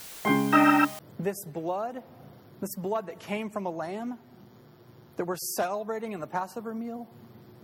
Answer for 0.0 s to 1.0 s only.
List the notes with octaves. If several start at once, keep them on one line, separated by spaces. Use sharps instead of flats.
C#3 G#3 G5 C6
D4 D#5 G5 A#5 E6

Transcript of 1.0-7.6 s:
This blood, this blood that came from a lamb that we're celebrating in the Passover meal,